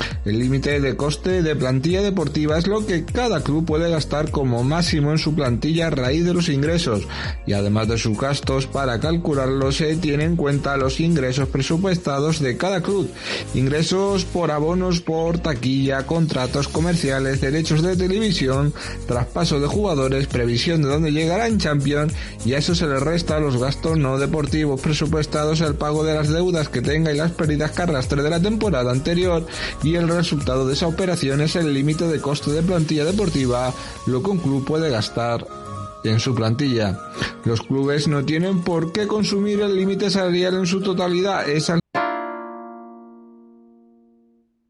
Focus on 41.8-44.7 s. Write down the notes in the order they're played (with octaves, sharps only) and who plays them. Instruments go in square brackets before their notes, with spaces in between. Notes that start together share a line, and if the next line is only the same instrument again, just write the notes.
[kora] A#3 D4 E4 F4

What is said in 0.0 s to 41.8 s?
El límite de coste de plantilla deportiva es lo que cada club puede gastar como máximo en su plantilla a raíz de los ingresos. Y además de sus gastos para calcularlo se tiene en cuenta los ingresos presupuestados de cada club, ingresos por abonos por taquilla, contratos comerciales, derechos de televisión, traspaso de jugadores, previsión de dónde llegará en y a eso se le resta los gastos no deportivos presupuestados, el pago de las deudas que tenga y las pérdidas que arrastre de la temporada anterior. Y el resultado de esa operación es el límite de coste de plantilla deportiva, lo que un club puede gastar en su plantilla. Los clubes no tienen por qué consumir el límite salarial en su totalidad, esa es